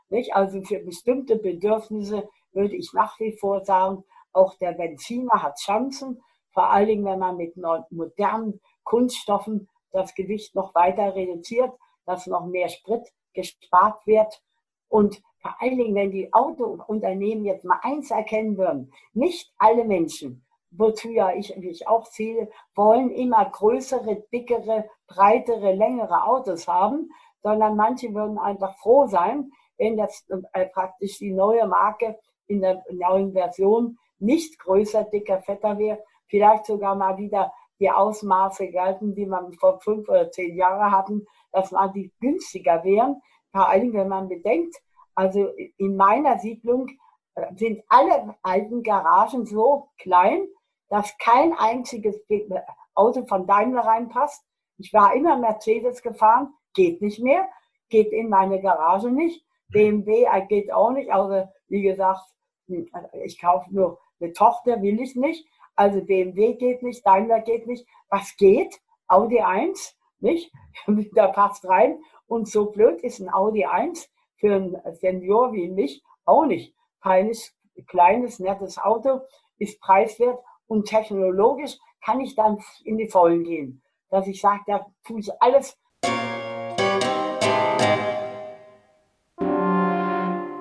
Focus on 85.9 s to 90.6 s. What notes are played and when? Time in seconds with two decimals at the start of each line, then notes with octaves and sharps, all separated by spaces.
86.03 A#2 A#4 C#5 F5
86.78 G3 G4 B4 C#5
87.01 D#3 C4
87.41 C3 E3 G#3 A3
87.79 G#2 D#3 G#3
89.41 F#3 C4 D4 F4 G4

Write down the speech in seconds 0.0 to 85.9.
Nicht? Also für bestimmte Bedürfnisse würde ich nach wie vor sagen, auch der Benziner hat Chancen, vor allen Dingen, wenn man mit modernen Kunststoffen das Gewicht noch weiter reduziert, dass noch mehr Sprit gespart wird. Und vor allen Dingen, wenn die Autounternehmen jetzt mal eins erkennen würden, nicht alle Menschen, wozu ja ich, ich auch zähle, wollen immer größere, dickere, breitere, längere Autos haben, sondern manche würden einfach froh sein, wenn das äh, praktisch die neue Marke in der neuen Version nicht größer, dicker, fetter wäre, vielleicht sogar mal wieder die Ausmaße gelten, die man vor fünf oder zehn Jahren hatten, dass man die günstiger wären. Vor allem, wenn man bedenkt, also in meiner Siedlung äh, sind alle alten Garagen so klein, dass kein einziges Auto von Daimler reinpasst. Ich war immer Mercedes gefahren, geht nicht mehr, geht in meine Garage nicht. BMW geht auch nicht, aber wie gesagt, ich kaufe nur eine Tochter, will ich nicht. Also BMW geht nicht, Daimler geht nicht. Was geht? Audi 1, nicht? da passt rein. Und so blöd ist ein Audi 1 für einen Senior wie mich auch nicht. Keines kleines, nettes Auto ist preiswert und technologisch kann ich dann in die Vollen gehen. Dass ich sage, da tue ich alles,